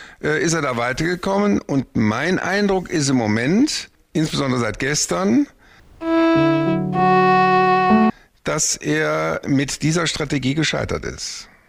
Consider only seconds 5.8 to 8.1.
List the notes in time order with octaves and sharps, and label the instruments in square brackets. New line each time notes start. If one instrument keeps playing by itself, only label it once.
[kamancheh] E4
[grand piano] D3
F#3
[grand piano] F#3 [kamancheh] F#4
[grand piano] A3